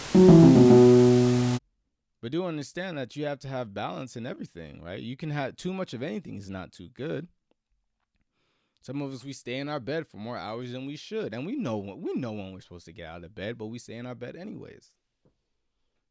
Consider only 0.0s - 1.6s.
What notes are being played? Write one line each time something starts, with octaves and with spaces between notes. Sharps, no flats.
F#3
E3
C3
B2
B2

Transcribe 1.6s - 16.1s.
But do understand that you have to have balance in everything, right? You can have too much of anything is not too good. Some of us we stay in our bed for more hours than we should, and we know we know when we're supposed to get out of bed, but we stay in our bed anyways